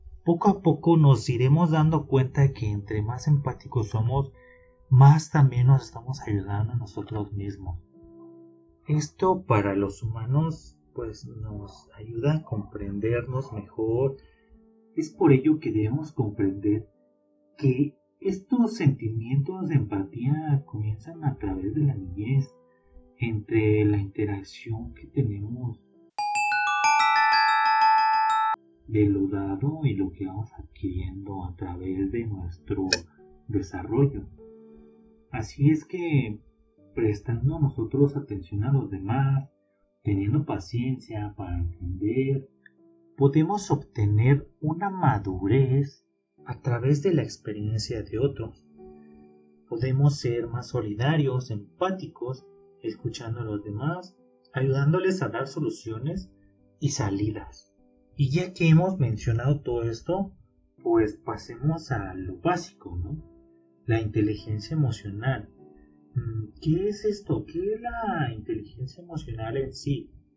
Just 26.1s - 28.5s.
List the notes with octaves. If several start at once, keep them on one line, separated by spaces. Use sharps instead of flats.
G#5
G#5 E7
F#6
D6
A5 D7
E6 B6
A5 A6
A5 G#6
E6
A5
A5
A5
A5
E6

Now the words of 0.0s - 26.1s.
poco a poco nos iremos dando cuenta que entre más empáticos somos más también nos estamos ayudando a nosotros mismos. Esto para los humanos pues nos ayuda a comprendernos mejor. Es por ello que debemos comprender que estos sentimientos de empatía comienzan a través de la niñez, entre la interacción que tenemos